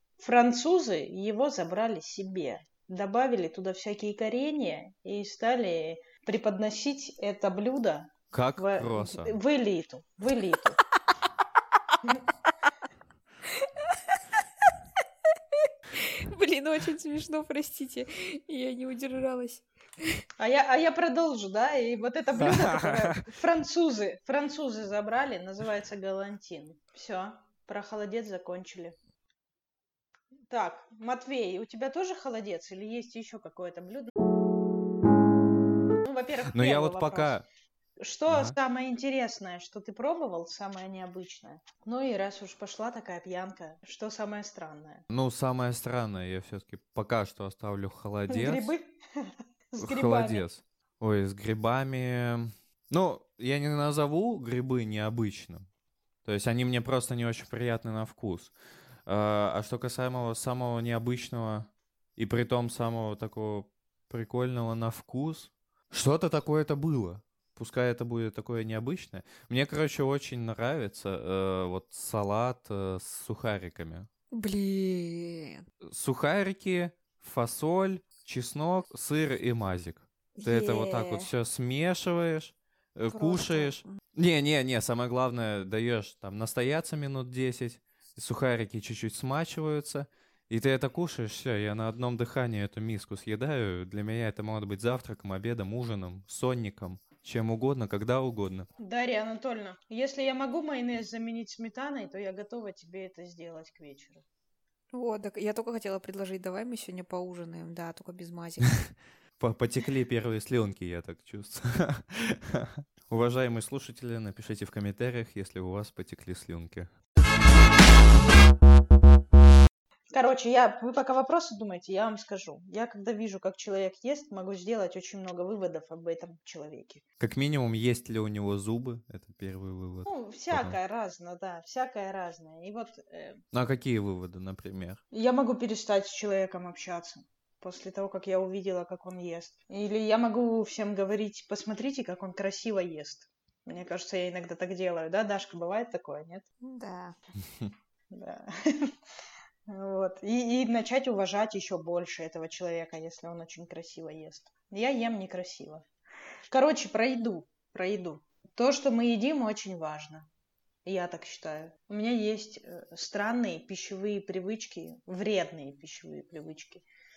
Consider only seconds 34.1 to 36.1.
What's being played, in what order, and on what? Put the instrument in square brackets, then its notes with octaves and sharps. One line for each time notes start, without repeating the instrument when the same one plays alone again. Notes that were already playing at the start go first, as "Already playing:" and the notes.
[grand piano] F#3 A3 E4 G#4
A2 G#3 C#4
A4